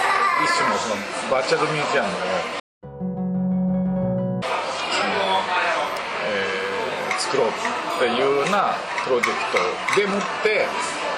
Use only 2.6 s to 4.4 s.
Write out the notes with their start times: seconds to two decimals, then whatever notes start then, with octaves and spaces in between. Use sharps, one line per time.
2.83 C#2 B4
3.00 F#3
3.17 F#3
3.34 C#2
3.50 C#2 C#5
3.68 C#2
3.74 C#5
3.85 C#2
3.96 C#5
4.02 B2
4.18 B4